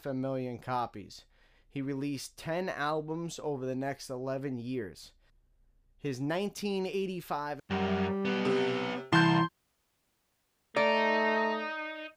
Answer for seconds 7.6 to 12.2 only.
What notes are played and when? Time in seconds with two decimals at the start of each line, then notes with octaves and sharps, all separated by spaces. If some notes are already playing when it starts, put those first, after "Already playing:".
7.70 F#2 G3
8.25 F#3 B3
8.45 C3
9.12 C2 E3 E4 A5 C6 G6
10.76 A3 D#4 D5 A#5